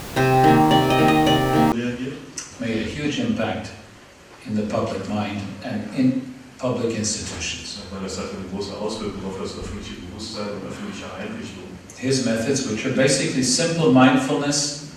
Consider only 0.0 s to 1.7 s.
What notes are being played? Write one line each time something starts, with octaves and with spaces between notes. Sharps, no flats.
C3 C5
D#3 A#3
C3 D5
D#5
D#3 A#3
D#5
C3 D5
D#3 A#3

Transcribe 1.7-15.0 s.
reagiert. made a huge impact in the public mind and in public institutions. Das hat eine große Auswirkung auf das öffentliche Bewusstsein und öffentliche Einrichtungen. His methods, which are basically simple mindfulness